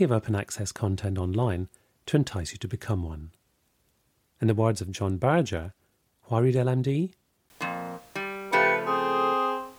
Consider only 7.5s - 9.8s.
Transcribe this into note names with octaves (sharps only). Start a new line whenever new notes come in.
F2 A#2
G3
C#3 F3 A3 G4 B4 C#7
C4 G#4 D#6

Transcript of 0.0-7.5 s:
of open access content online to entice you to become one. In the words of John Berger, why read LMD?